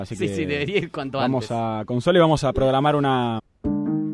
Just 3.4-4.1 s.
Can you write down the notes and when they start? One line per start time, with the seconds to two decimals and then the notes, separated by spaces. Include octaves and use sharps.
3.64 D3 G#3
3.86 D#3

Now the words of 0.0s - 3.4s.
así Sí, que... sí, debería ir cuanto vamos antes. a con Sole vamos a programar una,